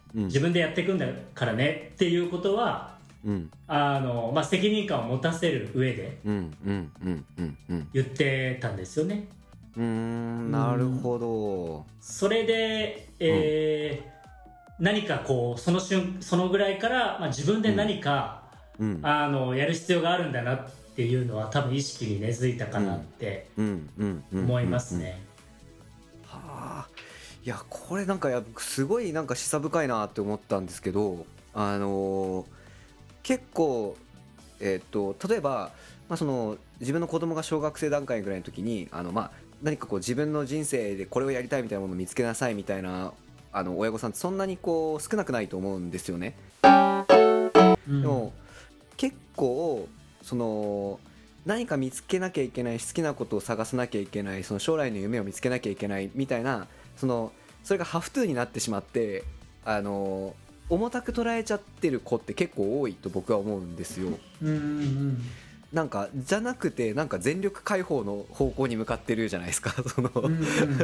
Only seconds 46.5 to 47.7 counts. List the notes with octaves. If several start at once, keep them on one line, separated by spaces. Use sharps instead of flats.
G3 C#4 G4 C#5
A3 D4 F#4 A4 C#5
F#3 A3 E4 A4